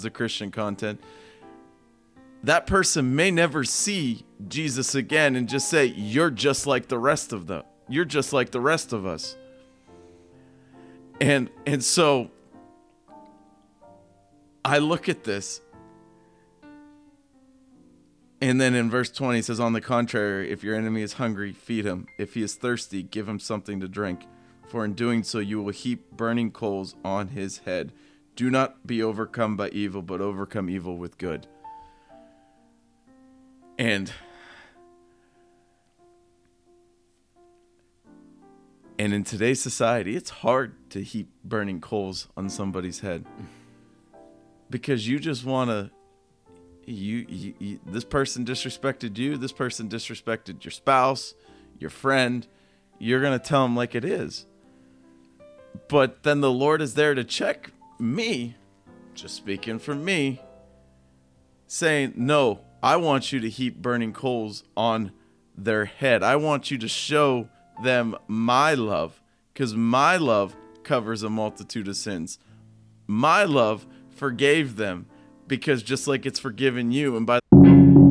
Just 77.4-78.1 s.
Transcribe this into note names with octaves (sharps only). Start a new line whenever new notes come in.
F2 C#3 F#3 C#4
C#3 F#3 C#4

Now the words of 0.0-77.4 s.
the Christian content, that person may never see Jesus again and just say, You're just like the rest of them. You're just like the rest of us. And and so I look at this and then in verse 20 it says, On the contrary, if your enemy is hungry, feed him. If he is thirsty, give him something to drink. For in doing so, you will heap burning coals on his head. Do not be overcome by evil, but overcome evil with good. And and in today's society, it's hard to heap burning coals on somebody's head. Because you just want to you, you, you this person disrespected you this person disrespected your spouse your friend you're gonna tell them like it is. But then the lord is there to check me just speaking for me saying no i want you to heap burning coals on their head. I want you to show them my love because my love covers a multitude of sins my love forgave them because just like it's forgiven you and by